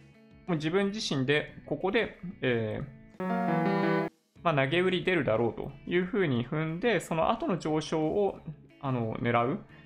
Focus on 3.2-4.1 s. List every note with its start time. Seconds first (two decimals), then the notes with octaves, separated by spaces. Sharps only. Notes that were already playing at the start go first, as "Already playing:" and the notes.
Already playing: F#3
3.30 A#3 F5
3.48 E3
3.65 G3
3.83 E3